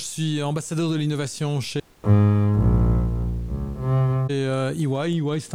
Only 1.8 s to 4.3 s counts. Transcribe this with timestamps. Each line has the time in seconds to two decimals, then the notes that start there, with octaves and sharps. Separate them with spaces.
2.04 G#2
2.55 A#1
3.48 C#2
3.79 C3